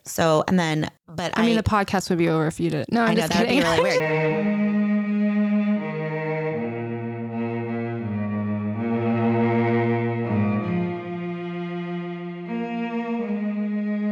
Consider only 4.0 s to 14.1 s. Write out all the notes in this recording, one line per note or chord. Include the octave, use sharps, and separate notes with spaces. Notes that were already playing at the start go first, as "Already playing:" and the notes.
Already playing: D#3
G#3
G#3
D#3
A#2
A#2
A#2
G#2
A#2
G#2
F3
A#3
G#3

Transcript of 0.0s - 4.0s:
So, and then, but I, mean, the podcast would be over if you did. No, I'm I know, just that would be really I'm weird.